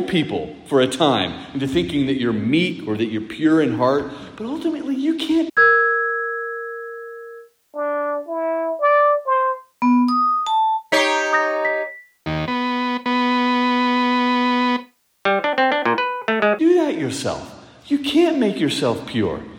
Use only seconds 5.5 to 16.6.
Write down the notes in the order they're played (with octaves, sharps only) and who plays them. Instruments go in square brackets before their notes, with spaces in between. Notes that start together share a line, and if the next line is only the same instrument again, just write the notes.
[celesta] A#4 E6 G#6
[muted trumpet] D4
E4
D5
C5
[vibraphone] B3
D#6
A5
[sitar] D#4 G4 C#5 [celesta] B6 C7
[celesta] D#6 G6 A#6
B6
[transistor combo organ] D#2
B3
B3
[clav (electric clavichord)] G3
D4
C4
D4
A#2
B4
A3
G#3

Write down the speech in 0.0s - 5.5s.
people for a time into thinking that you're meek or that you're pure in heart, but ultimately you can't